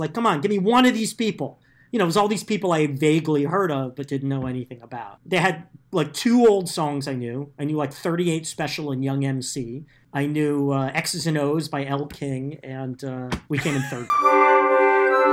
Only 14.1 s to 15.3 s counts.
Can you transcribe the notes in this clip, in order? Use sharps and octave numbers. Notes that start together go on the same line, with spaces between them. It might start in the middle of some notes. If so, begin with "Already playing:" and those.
Already playing: D6
D4 G4 C5
D4 G4 C5
G6
D4 G4 C5 E6